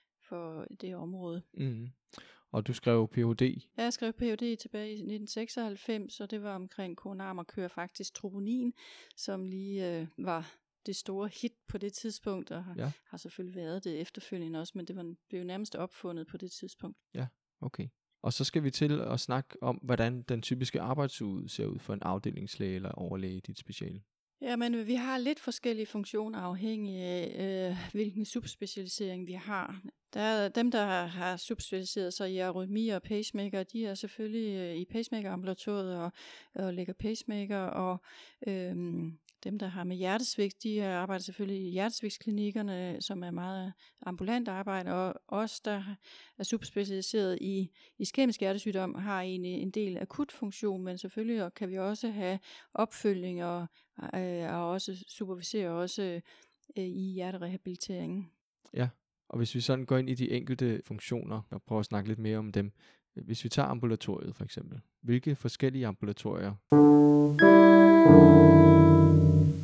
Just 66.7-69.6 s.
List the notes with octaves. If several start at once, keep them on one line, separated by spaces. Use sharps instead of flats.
D3
G3 E4 G#6
F#2 D3 D#3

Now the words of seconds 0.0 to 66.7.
for det område. Mm. Og du skrev Ph.D.? Ja, jeg skrev Ph.D. tilbage i 1996, og det var omkring kører faktisk troponin, som lige øh, var det store hit på det tidspunkt, og har, ja. har selvfølgelig været det efterfølgende også, men det var, blev nærmest opfundet på det tidspunkt. Ja, okay. Og så skal vi til at snakke om, hvordan den typiske arbejdsuge ser ud for en afdelingslæge eller overlæge i dit speciale. Ja, men vi har lidt forskellige funktioner afhængig af, øh, hvilken subspecialisering vi har. Der er dem, der har subspecialiseret sig i arytmi og pacemaker, de er selvfølgelig øh, i pacemaker-ambulatoriet og, og lægger pacemaker, og øh, dem, der har med hjertesvigt, de arbejder selvfølgelig i hjertesvigtsklinikkerne, som er meget ambulant arbejde, og os, der er subspecialiseret i iskemisk hjertesygdom, har en, en del akut funktion, men selvfølgelig kan vi også have opfølging og, øh, og også supervisere også øh, i hjerterehabiliteringen. Ja, og hvis vi sådan går ind i de enkelte funktioner og prøver at snakke lidt mere om dem, hvis vi tager ambulatoriet for eksempel, hvilke forskellige ambulatorier